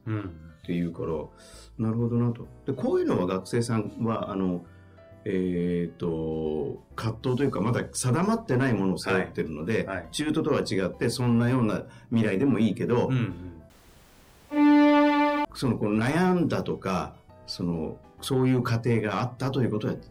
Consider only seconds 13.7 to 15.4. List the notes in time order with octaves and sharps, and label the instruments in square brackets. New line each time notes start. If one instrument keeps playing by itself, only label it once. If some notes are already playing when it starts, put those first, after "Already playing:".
[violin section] D4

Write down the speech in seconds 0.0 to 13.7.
うん。って言うから、なるほどなと。で、こういうのは学生さんは、あの、えっ、と、葛藤というか、まだ定まってないものを背負ってるので、はいはい中途とは違って、そんなような未来でもいいけど、うんうん。